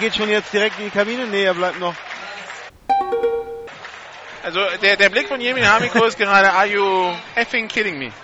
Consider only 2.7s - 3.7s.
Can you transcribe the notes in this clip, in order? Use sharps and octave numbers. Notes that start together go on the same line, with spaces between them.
G5
F#4
A#4
A#4